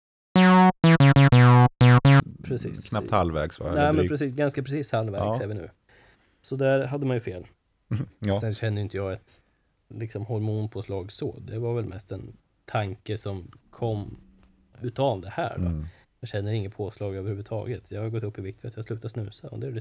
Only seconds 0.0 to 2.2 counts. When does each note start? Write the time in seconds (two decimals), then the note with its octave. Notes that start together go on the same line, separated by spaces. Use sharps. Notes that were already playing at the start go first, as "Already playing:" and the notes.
0.36 F#3
0.84 E3
1.00 C#3
1.16 C#3
1.32 B2
1.81 B2
2.05 C#3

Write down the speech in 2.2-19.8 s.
precis. knappt halvvägs va? Nej, men precis, ganska precis halvvägs Ja. är vi nu. Så där hade man ju fel. Ja. Sen känner inte jag ett liksom, hormonpåslag så. Det var väl mest en tanke som kom utav det här. Mm. Jag känner inget påslag överhuvudtaget. Jag har gått upp i vikt för att jag slutat snusa och det är det